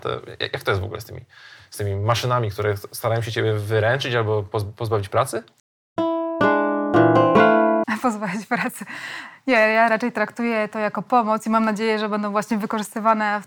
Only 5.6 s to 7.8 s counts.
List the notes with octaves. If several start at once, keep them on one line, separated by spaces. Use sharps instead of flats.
E4
G#3 D4
A#2 E3
C4
A3 E4 B4 F5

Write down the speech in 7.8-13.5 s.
Pozbawić pracy. Nie, ja raczej traktuję to jako pomoc i mam nadzieję, że będą właśnie wykorzystywane w